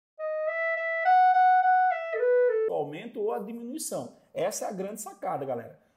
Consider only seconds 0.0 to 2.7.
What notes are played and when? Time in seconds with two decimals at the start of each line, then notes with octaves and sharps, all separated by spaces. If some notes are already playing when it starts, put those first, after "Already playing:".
0.19 D#5
0.48 E5
0.77 E5
1.05 F#5
1.34 F#5
1.62 F#5
1.91 E5
2.14 A4
2.20 B4
2.49 A4